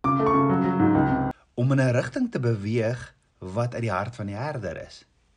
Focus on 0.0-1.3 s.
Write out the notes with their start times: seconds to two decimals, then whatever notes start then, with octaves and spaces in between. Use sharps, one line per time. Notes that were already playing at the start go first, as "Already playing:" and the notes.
0.04 C#3 D6
0.19 A3
0.26 C#6
0.34 C#3
0.49 F#3
0.64 F#3
0.80 G#2
0.94 C#2
1.10 C3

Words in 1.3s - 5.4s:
om in 'n rigting te beweeg wat uit die hart van die herder is.